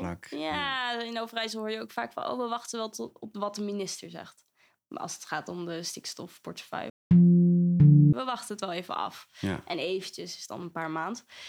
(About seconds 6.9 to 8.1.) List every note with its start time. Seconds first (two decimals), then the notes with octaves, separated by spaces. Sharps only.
7.11 F3
7.80 D3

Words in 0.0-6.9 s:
draagvlak. Ja, in Overijssel hoor je ook vaak van... oh, we wachten wel tot op wat de minister zegt. Maar als het gaat om de stikstofportefeuille...